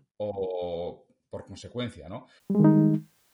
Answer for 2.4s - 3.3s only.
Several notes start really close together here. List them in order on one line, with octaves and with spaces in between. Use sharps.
G3 G#3 D#3 D#4